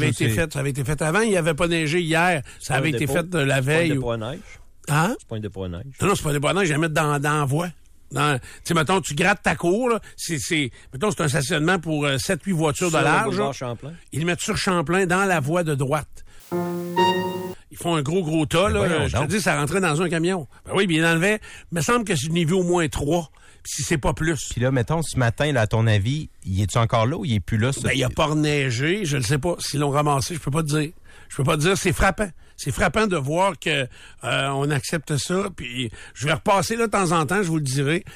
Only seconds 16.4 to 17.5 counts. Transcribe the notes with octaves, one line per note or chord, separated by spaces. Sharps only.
F3
F#3 A#5